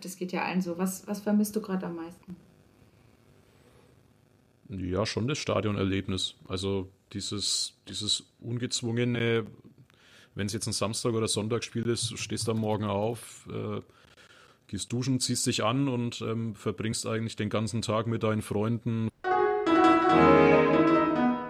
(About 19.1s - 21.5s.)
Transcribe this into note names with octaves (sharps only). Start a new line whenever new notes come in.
F#4
G#4
F#4
E4
F#4
E4
F#4
E2 D#3 G#3 C#4 E4
D#4
E4
E4
D#4
B3